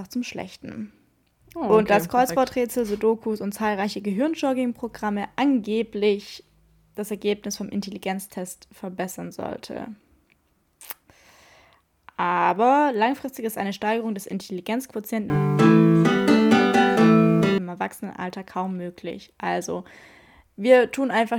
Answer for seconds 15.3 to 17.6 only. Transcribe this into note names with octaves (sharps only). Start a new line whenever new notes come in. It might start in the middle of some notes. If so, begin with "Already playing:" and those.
Already playing: D3 G3
E3 A3
G3 B3
A3 D4
G3 B3
G3 B3
E3 A3
G3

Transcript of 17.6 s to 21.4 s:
im Erwachsenenalter kaum möglich. Also, wir tun einfach